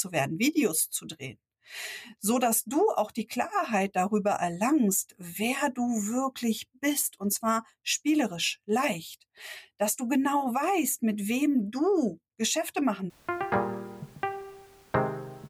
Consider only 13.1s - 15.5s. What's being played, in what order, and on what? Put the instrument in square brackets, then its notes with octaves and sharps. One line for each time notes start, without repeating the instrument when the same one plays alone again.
[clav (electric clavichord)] F4
G4
A#2 G3 A#3 G#4
G4
C3 D#3 G#3 C4